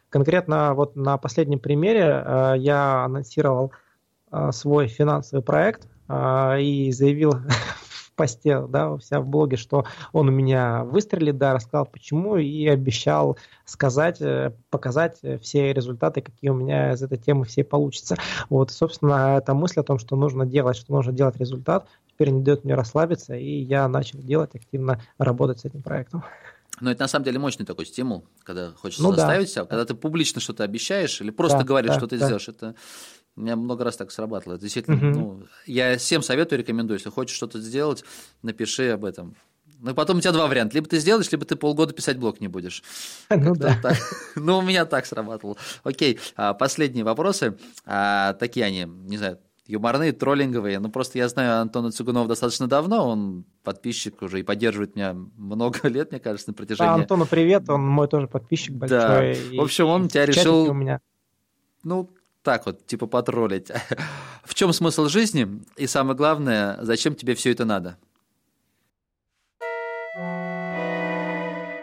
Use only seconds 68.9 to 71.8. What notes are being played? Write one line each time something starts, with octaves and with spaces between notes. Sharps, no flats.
A#4 E5
F3 F#4
D4 D#4 B4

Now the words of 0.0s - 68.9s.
Конкретно вот на последнем примере я анонсировал свой финансовый проект и заявил посте, да, у себя в блоге, что он у меня выстрелит, да, рассказал почему и обещал сказать, э, показать все результаты, какие у меня из этой темы все получатся. Вот, собственно, эта мысль о том, что нужно делать, что нужно делать результат, теперь не дает мне расслабиться, и я начал делать, активно работать с этим проектом. Но это на самом деле мощный такой стимул, когда хочется ну, заставить да. себя, когда ты публично что-то обещаешь или просто да, говоришь, да, что ты да. сделаешь. Это у меня много раз так сработало. Это действительно, угу. ну, я всем советую, рекомендую, если хочешь что-то сделать, напиши об этом. Ну, потом у тебя два варианта. Либо ты сделаешь, либо ты полгода писать блог не будешь. Ну да. Так. Ну, у меня так срабатывало. Окей, а, последние вопросы. А, такие они, не знаю, юморные, троллинговые. Ну, просто я знаю Антона Цугунова достаточно давно, он подписчик уже и поддерживает меня много лет, мне кажется, на протяжении... А, Антону привет, он мой тоже подписчик большой. Да, в общем, он тебя решил... У меня. Ну, так вот, типа потроллить. В чем смысл жизни? И самое главное, зачем тебе все это надо?